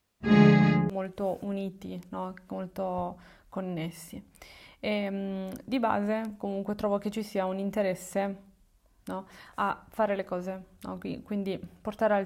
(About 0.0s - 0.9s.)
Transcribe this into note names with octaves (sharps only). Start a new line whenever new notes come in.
D2 D3 F3 G#3 G#4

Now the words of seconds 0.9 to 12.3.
molto uniti, no? molto connessi. E, um, di base comunque trovo che ci sia un interesse no? a fare le cose, quindi portare al,